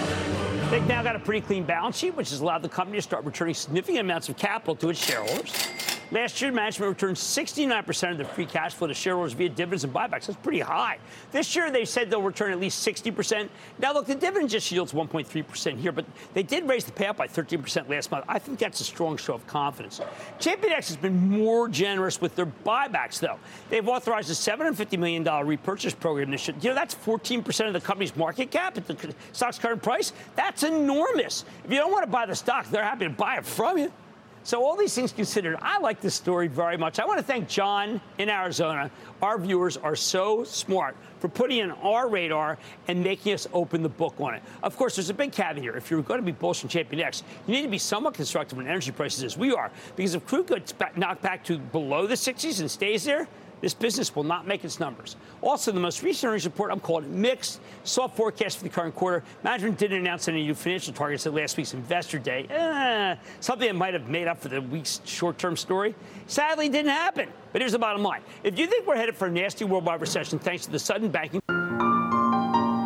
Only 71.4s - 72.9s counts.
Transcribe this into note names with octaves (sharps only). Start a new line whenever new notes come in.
F3 F6
A#2
D6
F3
A#2 C6
F3 G5
A#2 A#5